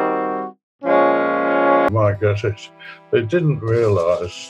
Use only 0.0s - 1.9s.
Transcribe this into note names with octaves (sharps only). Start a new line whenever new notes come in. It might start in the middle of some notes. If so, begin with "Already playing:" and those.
Already playing: D#3 G3 C4 F#4
A#2 F3 G#3 C#4